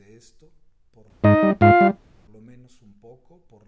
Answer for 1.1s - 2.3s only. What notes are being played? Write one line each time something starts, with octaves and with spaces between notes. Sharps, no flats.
G#2 D#4 D#5
G3
G#2 F4 F5
G3